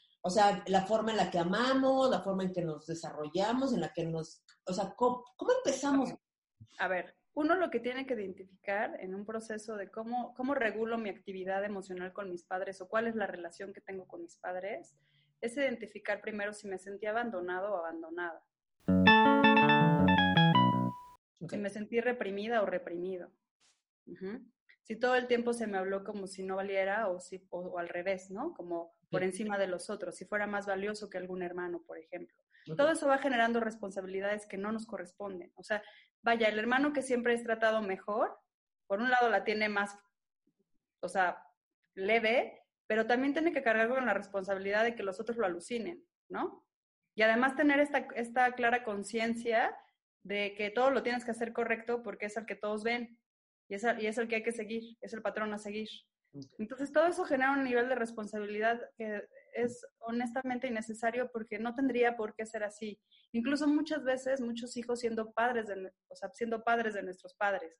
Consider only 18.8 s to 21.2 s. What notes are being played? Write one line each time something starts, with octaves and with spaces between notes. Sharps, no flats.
F#2
A3 A5
C#4
A3 A5
A5
D3
A5
E3
F#2
A5
F#2 G#5
E3 G#5
B1 B5
B1